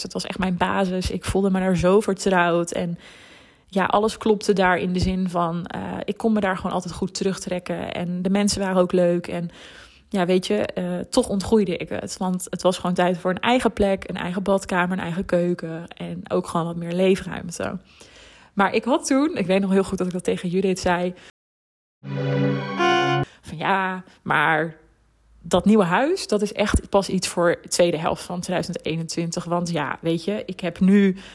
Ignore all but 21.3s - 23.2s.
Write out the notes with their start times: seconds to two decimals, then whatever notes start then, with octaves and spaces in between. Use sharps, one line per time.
22.01 C#3 G3 B4
22.42 G5 C#6
22.78 C#3 F4 F#5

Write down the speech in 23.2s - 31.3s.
van ja, maar dat nieuwe huis, dat is echt pas iets voor de tweede helft van 2021. Want ja, weet je, ik heb nu